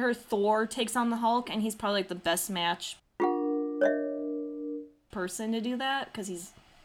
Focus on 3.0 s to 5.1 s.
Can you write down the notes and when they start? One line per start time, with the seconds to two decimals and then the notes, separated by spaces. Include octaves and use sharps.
3.20 D4 F4 G4 A#4 F#5
3.81 C#5 D#5 E5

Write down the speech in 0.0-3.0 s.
her, Thor takes on the Hulk, and he's probably like the best match